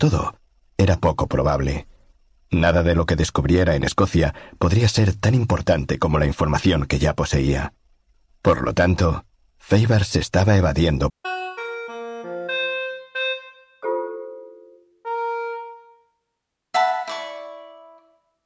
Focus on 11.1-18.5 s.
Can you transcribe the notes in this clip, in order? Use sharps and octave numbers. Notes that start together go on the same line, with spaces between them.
F#4
A#4
A#3
F3
C5
C5
E4 F4 G4 A4 C5 D#6
A#4
E5 F#5 A5 B5
E4 D5 C#6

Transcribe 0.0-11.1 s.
todo, era poco probable. Nada de lo que descubriera en Escocia podría ser tan importante como la información que ya poseía. Por lo tanto, Feibar se estaba evadiendo